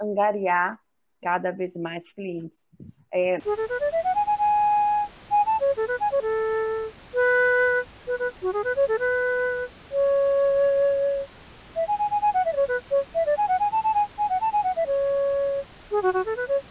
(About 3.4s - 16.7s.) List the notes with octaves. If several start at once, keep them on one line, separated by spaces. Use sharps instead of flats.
G#4
A4
B4
D5
E5
F#5
G#5
G#5
G#5
G#5
A5
C#5
A4
B4
G#5
C#5
A4
B4
B4
B4
F#4
G#4
B4
C#5
A4
B4
C#5
E5
G#5
G#5
G#5
G#5
F#5
E5
D5
C#5
B4
C#5
E5
D5
G#5
F#5
G#5
A5
A5
G#5
G#5
F#5
A5
G#5
F#5
E5
C#5
G#4
F#4
F#4
A4
B4
C#5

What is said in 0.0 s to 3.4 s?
angariar cada vez mais clientes, é,